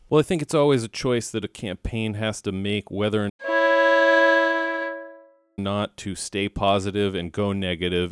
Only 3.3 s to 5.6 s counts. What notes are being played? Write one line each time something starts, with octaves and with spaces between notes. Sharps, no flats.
E4 C#5